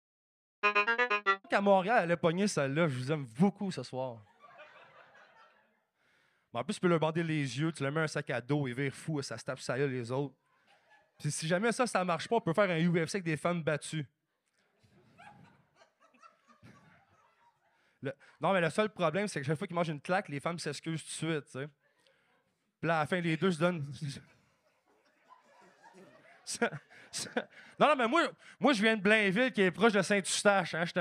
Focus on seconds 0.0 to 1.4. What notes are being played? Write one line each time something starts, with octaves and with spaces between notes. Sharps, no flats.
G#3
G#3
A#3
B3
G#3
G3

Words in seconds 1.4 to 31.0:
qu'à Montréal, elle allait pogner celle-là. Je vous aime beaucoup ce soir. Mais en plus, tu peux leur bander les yeux, tu leur mets un sac à dos, ils virent fou, ça se tape ça les autres. Si jamais ça, ça marche pas, on peut faire un UFC avec des femmes battues. Le- Non, mais le seul problème, c'est que chaque fois qu'ils mangent une claque, les femmes s'excusent tout de suite, tu sais. Puis à la fin, les deux se donnent. Ça- Non, non, mais moi, moi, je viens de Blainville, qui est proche de Saint-Eustache. Hein? J'étais